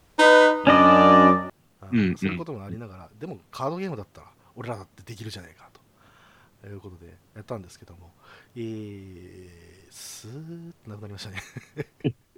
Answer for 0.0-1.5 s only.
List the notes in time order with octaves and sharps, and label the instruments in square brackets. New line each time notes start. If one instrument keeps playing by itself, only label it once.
[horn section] D#4 B4
[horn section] F#2 D5 [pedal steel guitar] C#4 D4 D#5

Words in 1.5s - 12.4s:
あうんうん。そういうこともありながら、でもカードゲームだったら俺らだってできるじゃないかと。いうことでやったんですけども、えー、スーッとなくなりましたね